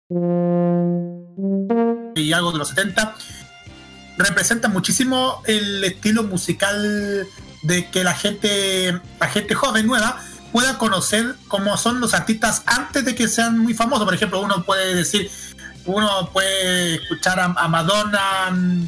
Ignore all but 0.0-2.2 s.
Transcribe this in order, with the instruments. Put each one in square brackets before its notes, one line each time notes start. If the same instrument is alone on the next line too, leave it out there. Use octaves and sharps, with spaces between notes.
[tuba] F3
G3
A#3